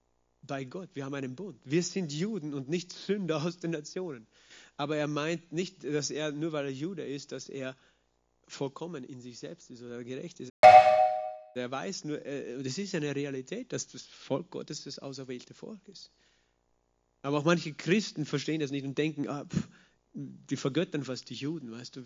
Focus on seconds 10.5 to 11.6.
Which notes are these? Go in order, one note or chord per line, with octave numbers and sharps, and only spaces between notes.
D#5 F#5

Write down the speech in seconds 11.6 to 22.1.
Er weiß nur, äh, das ist eine Realität, dass das Volk Gottes das auserwählte Volk ist. Aber auch manche Christen verstehen das nicht und denken, ah, pff, die vergöttern fast die Juden, weißt du.